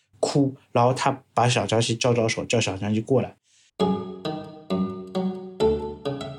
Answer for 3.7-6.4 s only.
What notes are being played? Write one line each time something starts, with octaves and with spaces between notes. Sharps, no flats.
F#2 G#4
D#3
F#2
F#3
D2 A4
C#3
E5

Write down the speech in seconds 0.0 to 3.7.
哭，然后她把小江西招招手，叫小江西过来。